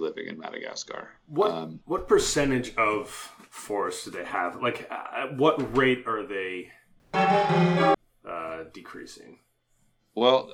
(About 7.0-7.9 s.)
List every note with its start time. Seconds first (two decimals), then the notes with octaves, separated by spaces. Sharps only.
7.14 F3 F#3 A4
7.30 G3
7.49 E3
7.77 D#4 G4 C#5